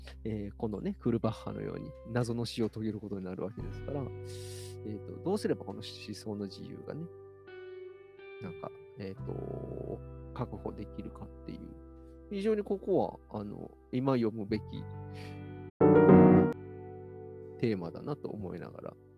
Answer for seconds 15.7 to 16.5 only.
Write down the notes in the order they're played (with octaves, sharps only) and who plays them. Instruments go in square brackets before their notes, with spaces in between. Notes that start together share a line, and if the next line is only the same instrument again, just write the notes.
[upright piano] G2 D#3 F#3 A4
A#4
G1 F#2 D#3 F#3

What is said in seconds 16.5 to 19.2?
テーマだなと思いながら、